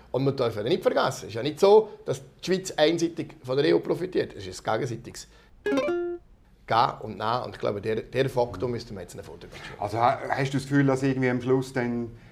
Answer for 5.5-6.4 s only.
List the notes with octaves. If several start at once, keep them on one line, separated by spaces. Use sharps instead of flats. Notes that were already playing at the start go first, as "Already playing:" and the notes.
G#4
C#4
C5
D5
F4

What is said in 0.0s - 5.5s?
Und man darf nicht vergessen, es ist ja nicht so, dass die Schweiz einseitig von der EU profitiert. Es ist ein gegenseitiges